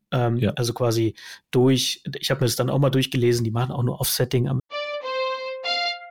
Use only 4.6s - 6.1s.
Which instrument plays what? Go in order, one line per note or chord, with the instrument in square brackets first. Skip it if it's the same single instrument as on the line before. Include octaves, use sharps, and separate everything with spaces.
[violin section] D5
C5
F5